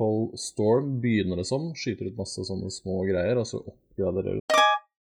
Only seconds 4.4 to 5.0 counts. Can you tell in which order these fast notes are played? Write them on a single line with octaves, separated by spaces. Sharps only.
D#5 D6 G#5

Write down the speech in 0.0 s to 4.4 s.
Hole Storm begynner det som, skyter ut masse sånne små greier, og så oppgraderer